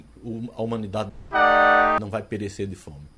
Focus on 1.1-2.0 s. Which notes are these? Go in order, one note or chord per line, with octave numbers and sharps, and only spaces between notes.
A3 D#4 G4 D5 F#5